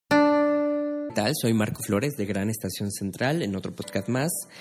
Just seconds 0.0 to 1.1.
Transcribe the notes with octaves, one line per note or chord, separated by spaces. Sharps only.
D4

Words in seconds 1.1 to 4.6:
tal? Soy Marco Flores de Gran Estación Central en otro podcast más.